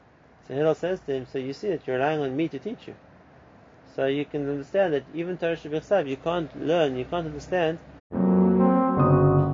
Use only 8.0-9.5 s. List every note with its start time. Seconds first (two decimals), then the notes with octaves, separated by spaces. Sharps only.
8.12 F2 F#3 A#3
8.58 C4
8.97 G1 C#3 F#4 D#6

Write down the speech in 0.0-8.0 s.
So Hillel says to him, so you see that you're relying on me to teach you. So you can understand that even Torah Shabbat you can't learn, you can't understand